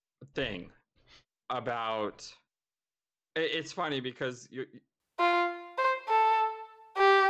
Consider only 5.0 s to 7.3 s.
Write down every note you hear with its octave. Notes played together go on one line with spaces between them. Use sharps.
F4
C5
A4
G4